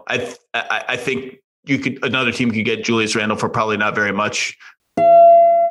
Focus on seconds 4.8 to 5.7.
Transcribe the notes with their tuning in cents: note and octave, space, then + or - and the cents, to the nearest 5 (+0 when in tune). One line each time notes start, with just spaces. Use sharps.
F5 -45